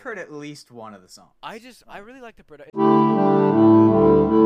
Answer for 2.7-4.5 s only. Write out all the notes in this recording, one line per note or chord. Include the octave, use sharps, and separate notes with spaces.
D3 A3 E4 G4
D3 G3 D4 G4
A2 A3 E4
D2 D3 G3
D3 A3 E4